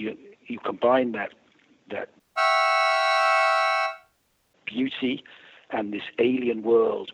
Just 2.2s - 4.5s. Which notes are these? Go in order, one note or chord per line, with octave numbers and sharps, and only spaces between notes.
E5 F#5 G5 C#6 E6 F6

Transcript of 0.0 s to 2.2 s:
you you combine that that